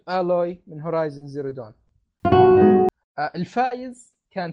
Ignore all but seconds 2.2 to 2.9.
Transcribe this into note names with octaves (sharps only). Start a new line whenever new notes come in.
F4
B2 F#4
G#3 B3 D#4